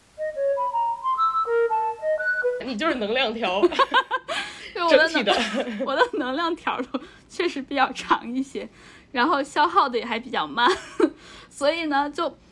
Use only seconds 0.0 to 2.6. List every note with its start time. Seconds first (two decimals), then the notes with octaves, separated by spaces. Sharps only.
0.18 D#5
0.35 C#5
0.57 B5
0.72 A#5
1.03 C6
1.16 E6
1.45 A#4
1.69 A5
2.00 D#5
2.18 F#6
2.43 B4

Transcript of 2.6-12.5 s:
你就是能量条。整体的，我的能量条都确实比较长一些，然后消耗的也还比较慢，所以呢，就